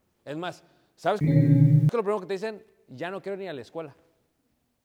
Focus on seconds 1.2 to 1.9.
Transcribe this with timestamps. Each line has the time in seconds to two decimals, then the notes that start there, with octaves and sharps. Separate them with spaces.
1.21 D3
1.24 D#3
1.27 C#4
1.31 B2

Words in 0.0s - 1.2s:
Es más, ¿sabes